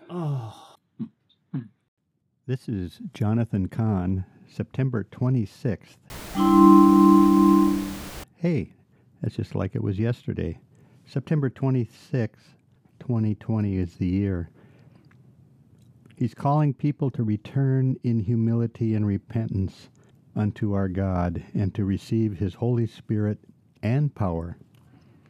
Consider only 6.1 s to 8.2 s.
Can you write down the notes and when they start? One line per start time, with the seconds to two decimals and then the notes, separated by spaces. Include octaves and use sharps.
6.35 G3 D4 E4 C6